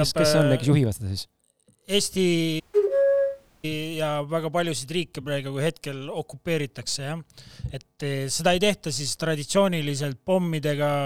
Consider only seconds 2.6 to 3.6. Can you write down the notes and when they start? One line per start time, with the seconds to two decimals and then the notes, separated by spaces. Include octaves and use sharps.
2.74 G#4
2.82 G4
2.89 C#5